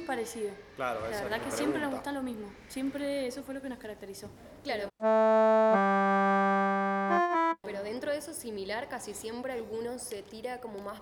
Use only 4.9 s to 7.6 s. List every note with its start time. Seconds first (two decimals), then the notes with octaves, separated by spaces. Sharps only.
5.02 A3
5.72 G3
7.10 F4
7.33 E4